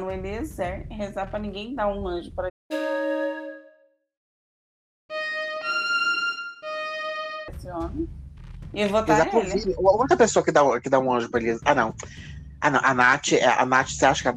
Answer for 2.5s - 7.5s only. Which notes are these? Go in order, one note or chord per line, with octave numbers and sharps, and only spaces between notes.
D#4 C#5
D#5
F6
D#5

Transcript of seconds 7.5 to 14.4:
esse homem. E votar Exato. nele. A única pessoa que dá, que dá um anjo pra ele. Ah, não. Ah, não. A Nath, é, a Nath, você acha que ela